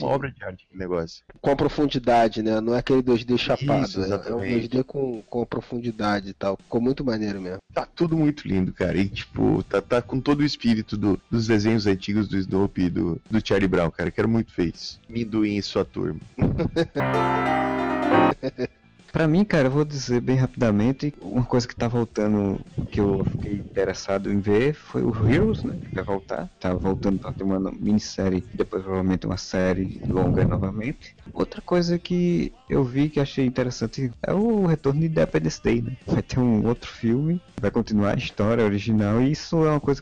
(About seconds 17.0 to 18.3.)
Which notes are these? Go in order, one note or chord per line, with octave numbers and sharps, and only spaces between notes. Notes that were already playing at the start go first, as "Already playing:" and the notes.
Already playing: C2 C3 G3
F4 A4
A4
D#4 G4
F4
D#4
D4 F4
A2 F3 C4 D#4 G4